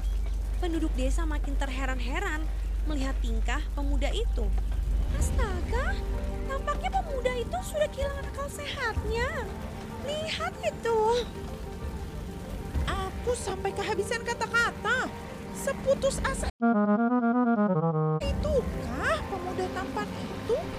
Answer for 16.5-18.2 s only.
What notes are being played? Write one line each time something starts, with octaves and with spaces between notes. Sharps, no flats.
A#3
G#3
G#3
A#3
B3
A#3
B3
A#3
G#3
F#3
D#3
E3
D#3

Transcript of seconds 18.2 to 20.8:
itukah pemuda tampan itu